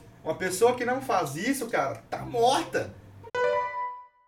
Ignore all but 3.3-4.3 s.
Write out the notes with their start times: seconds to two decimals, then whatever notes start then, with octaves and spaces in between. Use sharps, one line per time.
3.35 B4
3.44 D5
3.53 B5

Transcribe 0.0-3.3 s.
Uma pessoa que não faz isso, cara, tá morta.